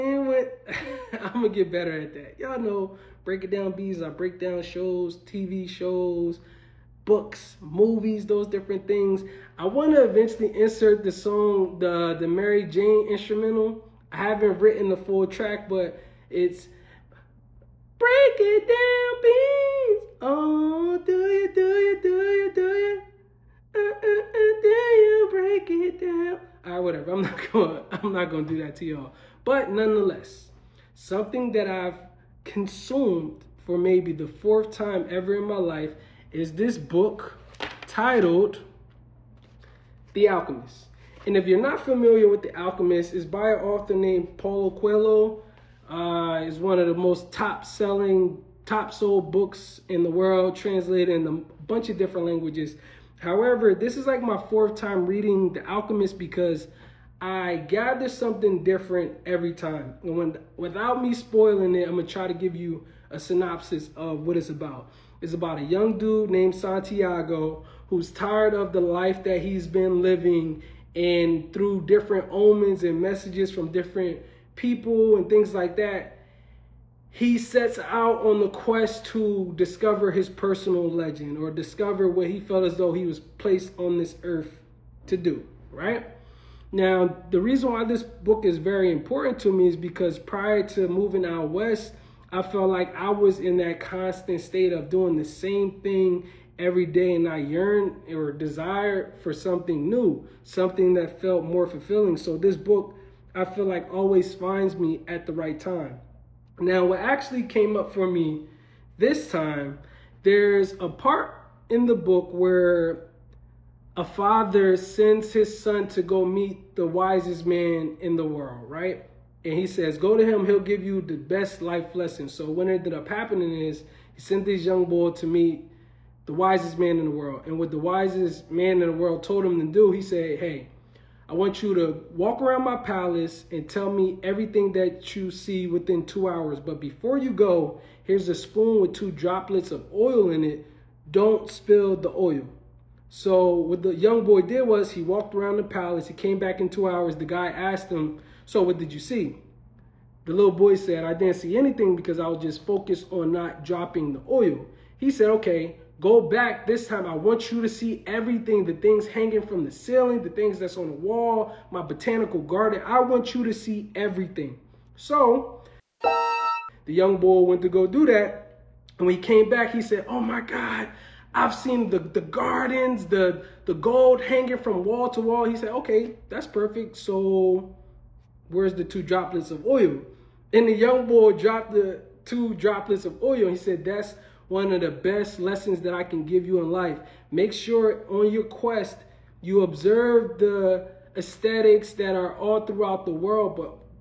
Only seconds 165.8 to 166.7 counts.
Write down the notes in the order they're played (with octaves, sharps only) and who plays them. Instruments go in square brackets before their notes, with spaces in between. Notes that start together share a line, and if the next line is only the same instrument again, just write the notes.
[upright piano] A#4 E5 G5 [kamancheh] A#5 [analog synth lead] E6